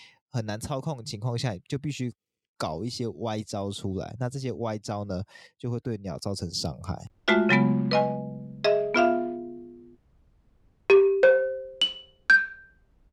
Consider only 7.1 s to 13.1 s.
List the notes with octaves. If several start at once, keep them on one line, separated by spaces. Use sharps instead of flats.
G#3 A3 F4 F#4 E5
C#3 F#3 G#3 B3
B4 D#5 G#5
G#4 D#5 E5
B3 F4 E5 F5
G4
C5
F#7
G6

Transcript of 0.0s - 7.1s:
很难操控的情况下，就必须搞一些歪招出来。那这些歪招呢，就会对鸟造成伤害。